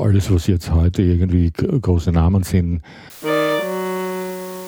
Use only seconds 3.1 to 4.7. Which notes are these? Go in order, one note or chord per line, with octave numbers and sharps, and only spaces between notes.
D#3 D5
F#3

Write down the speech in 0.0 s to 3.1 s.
alles, was jetzt heute irgendwie große Namen sind,